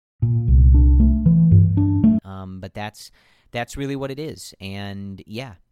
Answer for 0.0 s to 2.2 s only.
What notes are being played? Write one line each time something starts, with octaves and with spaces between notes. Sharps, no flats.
A#2
C2
D4
A3
E3
G2
D4
A3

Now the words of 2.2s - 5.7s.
Um, but that's that's really what it is and yeah